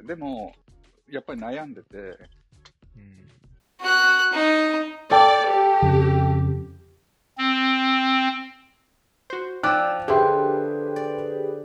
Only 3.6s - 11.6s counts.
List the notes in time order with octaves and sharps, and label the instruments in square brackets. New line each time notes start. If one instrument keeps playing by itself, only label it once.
[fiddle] F#4 F#6
D#4
[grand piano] A4 G5 [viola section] D5
[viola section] G4
[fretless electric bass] F2 C#3
[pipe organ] C4
[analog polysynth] F#4 C5
[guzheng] F3 [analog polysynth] D5 E6 [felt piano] G5 D6 F#6
[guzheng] D3 [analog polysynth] G4 G#4 B4 [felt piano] E5 G5 C6
[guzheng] D5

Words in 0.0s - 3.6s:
でも、やっぱり悩んでて、うん。